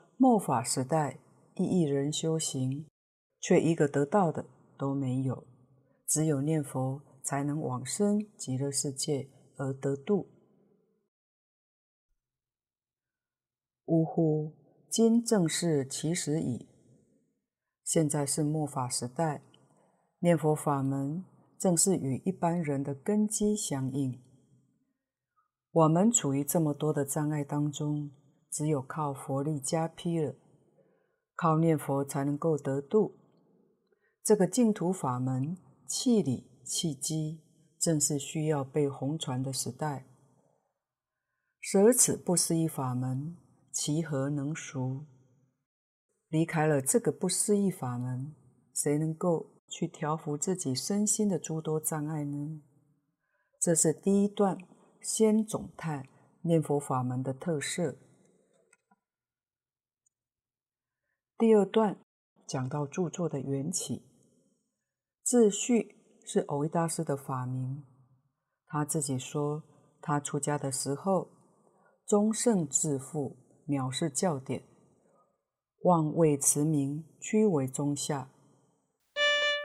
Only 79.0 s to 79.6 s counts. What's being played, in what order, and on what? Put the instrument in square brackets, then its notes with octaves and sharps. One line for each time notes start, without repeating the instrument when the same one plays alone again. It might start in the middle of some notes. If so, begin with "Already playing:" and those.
[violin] D5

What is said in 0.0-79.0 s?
末法时代亦一人修行，却一个得道的都没有，只有念佛。才能往生极乐世界而得度。呜呼！今正是其时矣。现在是末法时代，念佛法门正是与一般人的根基相应。我们处于这么多的障碍当中，只有靠佛力加披了，靠念佛才能够得度。这个净土法门，契理。契机正是需要被弘传的时代。舍此不思议法门，其何能熟？离开了这个不思议法门，谁能够去调伏自己身心的诸多障碍呢？这是第一段，先总探念佛法门的特色。第二段讲到著作的缘起，自序。是蕅益大师的法名。他自己说，他出家的时候，宗圣自负，藐视教典，妄为持名，屈为中下。